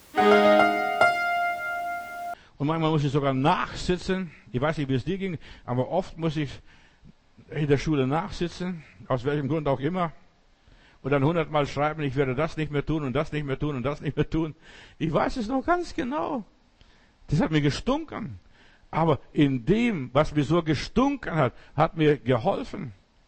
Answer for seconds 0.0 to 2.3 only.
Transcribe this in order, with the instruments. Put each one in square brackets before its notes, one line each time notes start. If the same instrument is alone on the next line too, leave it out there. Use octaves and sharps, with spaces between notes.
[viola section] G#3 D#4 G#4 [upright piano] F#5
[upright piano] F5
D#5
F5
F5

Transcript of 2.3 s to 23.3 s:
und manchmal muss ich sogar nachsitzen. Ich weiß nicht, wie es dir ging, aber oft muss ich in der Schule nachsitzen, aus welchem Grund auch immer. Und dann hundertmal schreiben, ich werde das nicht mehr tun und das nicht mehr tun und das nicht mehr tun. Ich weiß es noch ganz genau. Das hat mir gestunken. Aber in dem, was mir so gestunken hat, hat mir geholfen.